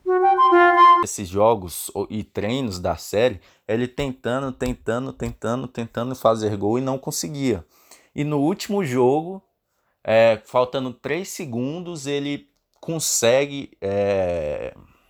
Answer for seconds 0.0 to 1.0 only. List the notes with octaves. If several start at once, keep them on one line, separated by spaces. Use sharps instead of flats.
F#4
G5
C6
F4
C6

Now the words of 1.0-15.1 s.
esses jogos e treinos da série, ele tentando, tentando, tentando, tentando fazer gol e não conseguia. E no último jogo, é, faltando 3 segundos, ele consegue, é,